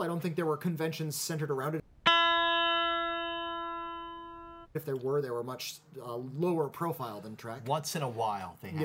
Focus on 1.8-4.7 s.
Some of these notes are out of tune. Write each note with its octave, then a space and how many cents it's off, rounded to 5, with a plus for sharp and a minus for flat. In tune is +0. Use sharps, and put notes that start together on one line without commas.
E4 +40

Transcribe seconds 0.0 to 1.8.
I don't think there were conventions centered around it.